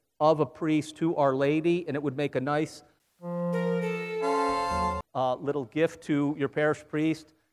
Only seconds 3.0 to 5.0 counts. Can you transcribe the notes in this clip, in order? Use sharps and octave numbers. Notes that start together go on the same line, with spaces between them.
F3
A#4
A4
C#4 C5 F5 A5
F#1
D#2 F#3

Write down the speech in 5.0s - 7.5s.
uh, little gift to your parish priest